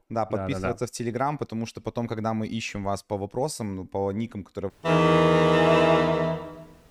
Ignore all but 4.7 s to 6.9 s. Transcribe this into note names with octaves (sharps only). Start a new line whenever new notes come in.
E2 D#3 E3